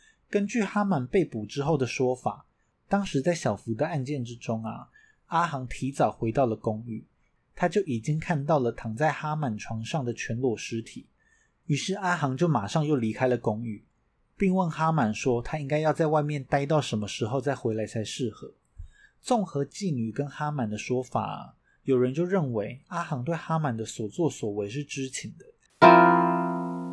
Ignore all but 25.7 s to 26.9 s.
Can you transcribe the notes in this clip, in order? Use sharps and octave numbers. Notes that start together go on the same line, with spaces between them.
F3 C4 E4 A#4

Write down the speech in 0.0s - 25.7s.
根据哈曼被捕之后的说法，当时在小福的案件之中啊，阿航提早回到了公寓，他就已经看到了躺在哈曼床上的全裸尸体。于是阿航就马上又离开了公寓，并问哈曼说：“他应该要在外面待到什么时候再回来才适合？”综合妓女跟哈曼的说法，有人就认为阿航对哈曼的所作所为是知情的。